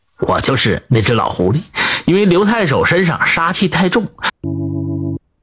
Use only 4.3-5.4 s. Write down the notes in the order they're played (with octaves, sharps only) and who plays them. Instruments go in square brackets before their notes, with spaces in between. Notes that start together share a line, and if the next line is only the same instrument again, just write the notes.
[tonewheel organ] G2 D3 C#4 E4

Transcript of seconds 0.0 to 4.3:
：“我就是那只老狐狸，因为刘太守身上杀气太重，